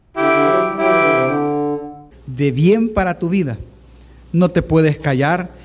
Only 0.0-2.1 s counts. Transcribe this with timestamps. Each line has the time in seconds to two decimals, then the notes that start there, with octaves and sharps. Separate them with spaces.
0.17 D3 E4 G4
0.32 D3
0.44 E3
0.47 F#3
0.69 G3
0.79 F#3 E4 G4
0.89 E3
0.99 D3
1.10 C3
1.25 D3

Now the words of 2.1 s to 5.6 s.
de bien para tu vida, no te puedes callar